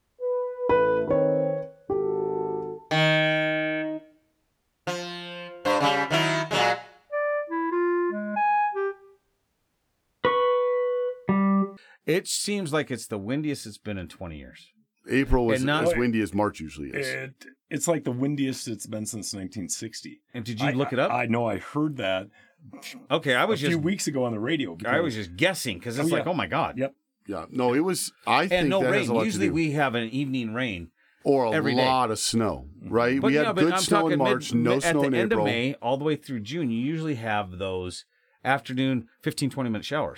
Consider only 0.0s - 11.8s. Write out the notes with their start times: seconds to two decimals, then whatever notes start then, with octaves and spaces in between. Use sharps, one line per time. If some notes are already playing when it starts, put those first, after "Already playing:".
0.21 B4
0.69 A1 A3 B4
1.07 D#3 C4 B4 C#5
1.90 G#1 F#4 G4 A4
2.91 D#3
4.87 F3
5.65 G2 C5
5.80 C#3 G3
6.11 D#3 F#3 E4
6.51 A#2 F#3 G#3
7.12 D5
7.50 E4
7.72 F4
8.12 G#3
8.36 G#5
8.75 G4
10.25 B4 C#6
11.29 G3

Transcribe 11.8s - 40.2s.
it seems like it's the windiest it's been in 20 years. April was not- as windy as March usually is. It, it's like the windiest it's been since 1960. And did you I- look it up? I know. I heard that okay, I was a just few weeks ago on the radio. I was just guessing because it's Oh, like, yeah. oh my god. Yep. yeah, no, it was. I think And no that rain. has a lot Usually to do. we have an evening rain. or a every day. lot of snow, right? But we yeah, had but good I'm snow talking in March, mid, no mid- snow at in the end April. of May all the way through June. You usually have those afternoon 15 20 minute showers.